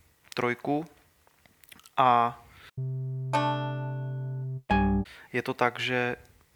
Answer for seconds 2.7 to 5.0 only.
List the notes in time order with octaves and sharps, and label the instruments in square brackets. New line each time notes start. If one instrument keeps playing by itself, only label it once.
[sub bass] C3
[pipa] A3 D4
[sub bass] B1 [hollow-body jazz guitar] G2 G#5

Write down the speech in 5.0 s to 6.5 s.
je to tak, že